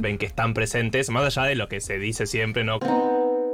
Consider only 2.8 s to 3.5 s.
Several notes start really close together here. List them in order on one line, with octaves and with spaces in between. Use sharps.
C4 B3 D#4